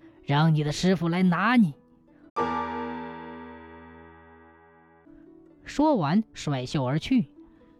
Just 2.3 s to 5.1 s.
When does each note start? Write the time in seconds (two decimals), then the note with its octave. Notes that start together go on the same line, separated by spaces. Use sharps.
2.36 E2 A#4 A5 D6